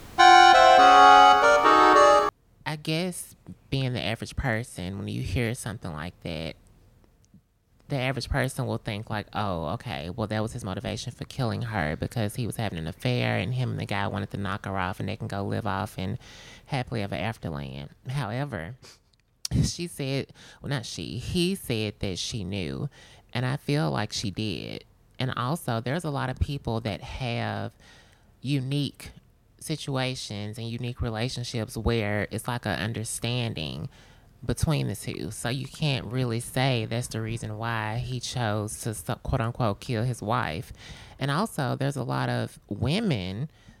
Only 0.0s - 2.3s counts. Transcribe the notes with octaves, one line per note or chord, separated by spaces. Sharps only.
F4 F#5 G5
C5 E5 F#5 G5
C#4 G#4 F#5
A#4 D5
D#4 F#4 G#4 A4
G#4 D5